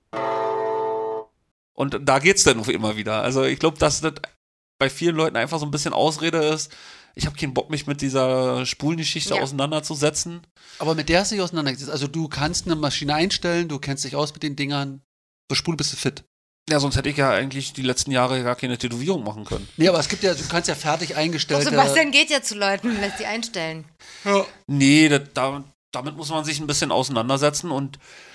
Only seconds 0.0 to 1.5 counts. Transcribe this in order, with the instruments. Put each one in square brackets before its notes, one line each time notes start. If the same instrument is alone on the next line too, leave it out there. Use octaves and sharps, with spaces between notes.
[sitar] A2 C3